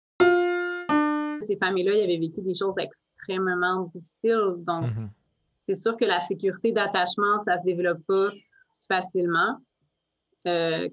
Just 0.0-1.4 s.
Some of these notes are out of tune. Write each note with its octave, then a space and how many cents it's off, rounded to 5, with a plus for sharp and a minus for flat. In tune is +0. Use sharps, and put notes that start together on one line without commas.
F4 +15
D4 +30